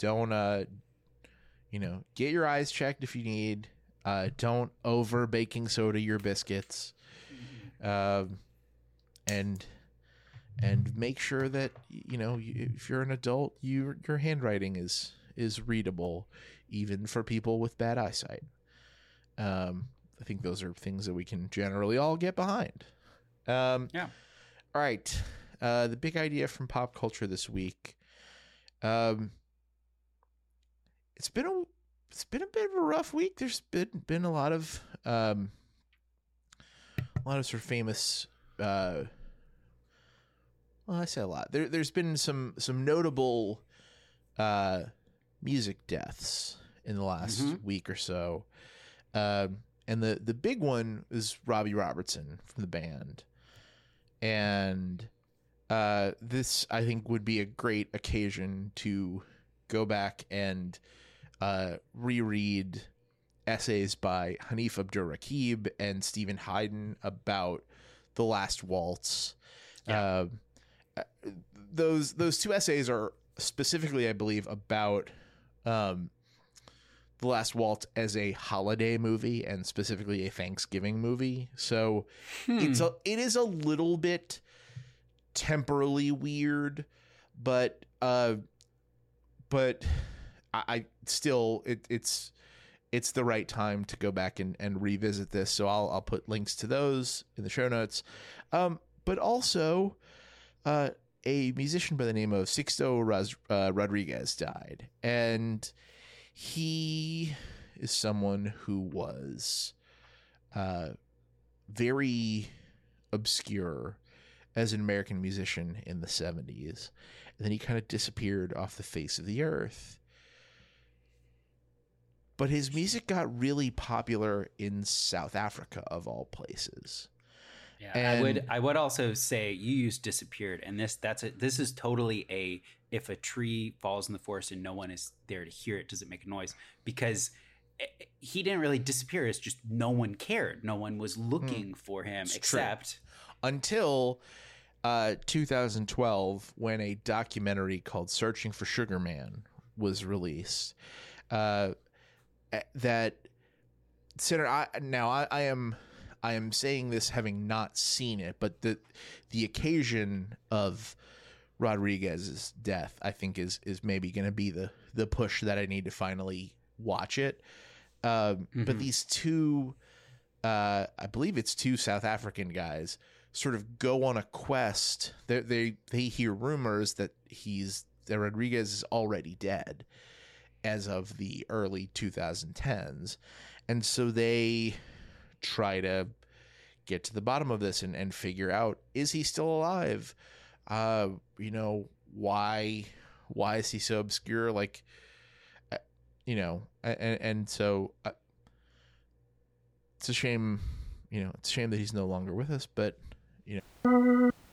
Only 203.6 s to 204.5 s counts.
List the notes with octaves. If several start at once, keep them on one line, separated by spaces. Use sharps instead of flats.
B3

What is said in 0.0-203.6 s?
don't uh you know, get your eyes checked if you need. Uh don't over baking soda your biscuits. Um and and make sure that you know if you're an adult, you your handwriting is is readable even for people with bad eyesight. Um I think those are things that we can generally all get behind. Um Yeah. all right. Uh, the big idea from pop culture this week. Um, it's been a it's been a bit of a rough week. There's been been a lot of um, a lot of sort of famous. Uh, well, I say a lot. There, there's been some some notable uh, music deaths in the last Mhm. week or so. Um, and the the big one is Robbie Robertson from the band, and uh, this I think would be a great occasion to go back and uh, reread essays by Hanif Abdurraqib and Steven Hyden about the Last Waltz. Yeah. Um, uh, those those two essays are specifically, I believe, about um, the Last Waltz as a holiday movie and specifically a Thanksgiving movie. So it's a it is a little bit temporally weird, but uh, but I, I still it it's it's the right time to go back and, and revisit this. So I'll I'll put links to those in the show notes. Um, but also, uh, a musician by the name of Sixto uh, Rodriguez died, and he is someone who was uh, very obscure as an American musician in the 70s. And then he kind of disappeared off the face of the earth. But his music got really popular in South Africa, of all places. Yeah, And- I would I would also say you used disappeared, and this that's a this is totally a if a tree falls in the forest and no one is there to hear it, does it make a noise? Because eh, he didn't really disappear. It's just no one cared. No one was looking for him except true. Until uh, 2012 when a documentary called Searching for Sugar Man was released. Uh, that Senator, I, now I, I am I am saying this having not seen it, but the the occasion of Rodriguez's death, I think, is is maybe going to be the the push that I need to finally watch it. Um, But Mhm. these two, uh, I believe it's two South African guys, sort of go on a quest. They they they hear rumors that he's that Rodriguez is already dead as of the early 2010s, and so they try to get to the bottom of this and, and figure out is he still alive? Uh you know why why is he so obscure? Like uh, you know and and so uh, it's a shame you know it's a shame that he's no longer with us but you